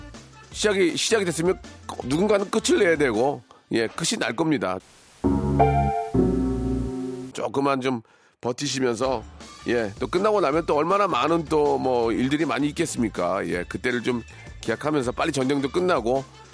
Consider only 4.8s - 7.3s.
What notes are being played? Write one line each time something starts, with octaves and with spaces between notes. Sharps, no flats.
C#2 F#2
C#2
A4 F5 G5
A#1 C3 F#3